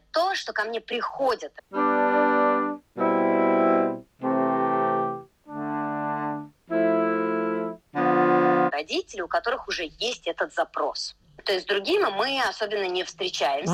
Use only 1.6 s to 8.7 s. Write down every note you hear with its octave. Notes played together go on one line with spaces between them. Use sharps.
G3 B3 D4
B2 G3 C4 E4
C3 E3 A3 C4 G4
D3 A3 D4
F3 A3 E4
D3 F3 B3 F4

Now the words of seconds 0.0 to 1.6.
то, что ко мне приходят